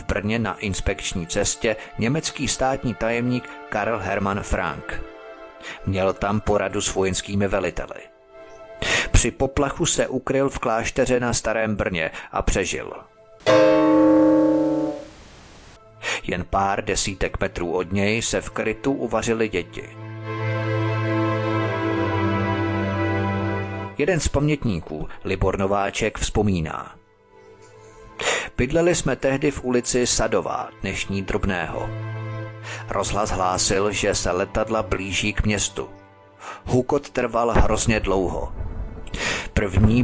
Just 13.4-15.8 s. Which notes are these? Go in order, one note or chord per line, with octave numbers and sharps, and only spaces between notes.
D3 D#4 C5 C#5